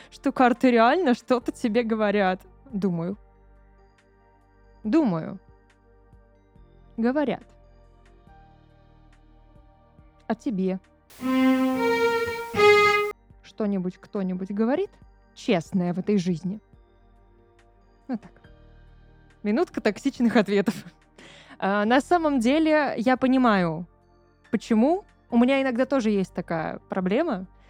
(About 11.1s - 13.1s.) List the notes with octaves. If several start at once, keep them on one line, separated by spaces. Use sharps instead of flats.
C4
A#4
G#4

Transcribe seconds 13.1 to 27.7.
что-нибудь кто-нибудь говорит? честная в этой жизни? Вот так. Минутка токсичных ответов. А, на самом деле я понимаю, почему. У меня иногда тоже есть такая проблема,